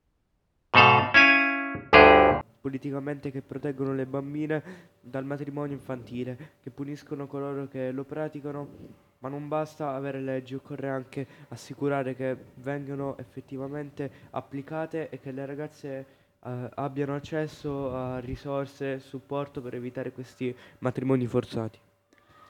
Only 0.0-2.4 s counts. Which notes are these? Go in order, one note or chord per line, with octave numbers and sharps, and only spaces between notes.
G#2 B2 D#4 A4 F5
C#4 E4 F5 G#5
G1 D2 G2 D3 G4 G#4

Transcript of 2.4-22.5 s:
politicamente che proteggono le bambine dal matrimonio infantile, che puniscono coloro che lo praticano, ma non basta avere leggi, occorre anche assicurare che vengano effettivamente applicate e che le ragazze eh, abbiano accesso a risorse e supporto per evitare questi matrimoni forzati.